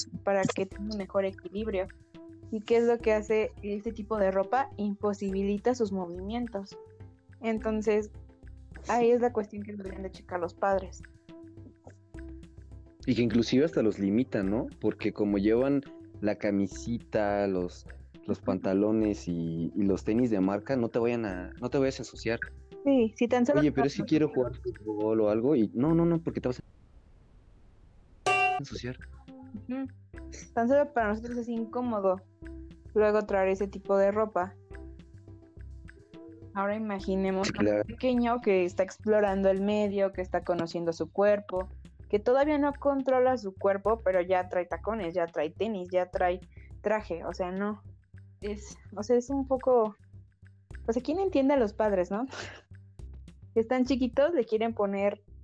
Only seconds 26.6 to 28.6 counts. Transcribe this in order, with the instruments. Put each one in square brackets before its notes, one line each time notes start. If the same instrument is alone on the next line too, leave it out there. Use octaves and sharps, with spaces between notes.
[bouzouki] G4 [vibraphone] F#5